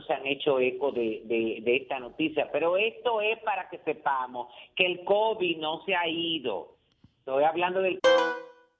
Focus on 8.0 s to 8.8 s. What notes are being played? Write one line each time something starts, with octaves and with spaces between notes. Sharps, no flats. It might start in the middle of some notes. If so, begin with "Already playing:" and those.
E3 B3 C5
B4